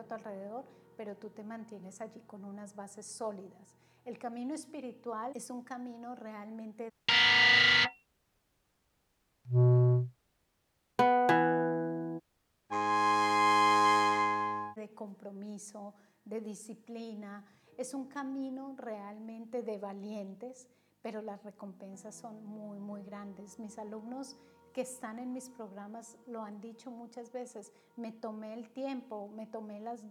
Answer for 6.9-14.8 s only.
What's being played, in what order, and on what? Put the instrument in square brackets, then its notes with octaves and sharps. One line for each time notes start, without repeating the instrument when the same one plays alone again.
[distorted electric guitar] B3 A#4
[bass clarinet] B2
[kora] B3
E3
[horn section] G#2 G#5 C6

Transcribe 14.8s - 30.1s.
de compromiso, de disciplina, es un camino realmente de valientes, pero las recompensas son muy, muy grandes. Mis alumnos que están en mis programas lo han dicho muchas veces, me tomé el tiempo, me tomé las